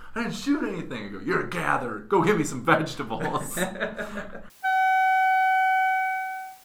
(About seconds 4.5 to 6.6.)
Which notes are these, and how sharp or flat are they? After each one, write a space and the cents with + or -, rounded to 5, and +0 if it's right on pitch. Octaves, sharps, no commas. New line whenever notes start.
F#5 +35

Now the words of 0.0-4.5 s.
I didn't shoot anything. I go, you're a gatherer. Go get me some vegetables.